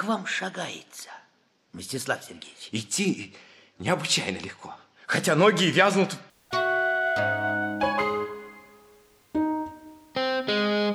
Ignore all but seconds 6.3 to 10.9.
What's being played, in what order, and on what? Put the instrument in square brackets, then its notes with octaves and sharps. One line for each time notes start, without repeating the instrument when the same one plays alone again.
[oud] F#4 [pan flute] E5 [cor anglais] F#5
[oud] G#2 C#4 D#4
[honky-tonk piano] C#5 G#5 [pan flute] B5
[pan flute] G#4 [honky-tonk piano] C6 D#6 C7
[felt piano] D#4
[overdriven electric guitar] C4
G#3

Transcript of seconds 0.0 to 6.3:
вам шагается, Мстислав Сергеевич? Идти необычайно легко, хотя ноги вязнут